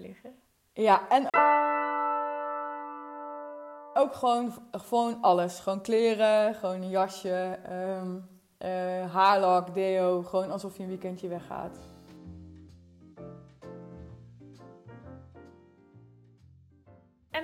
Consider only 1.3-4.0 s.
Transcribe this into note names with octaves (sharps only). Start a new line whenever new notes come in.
D4 B4 E5